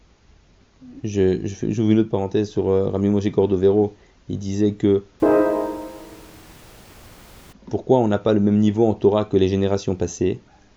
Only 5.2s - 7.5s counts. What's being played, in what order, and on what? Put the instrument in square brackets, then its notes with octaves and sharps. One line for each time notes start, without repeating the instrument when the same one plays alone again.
[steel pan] D#4 E4 G#4 A#4 C5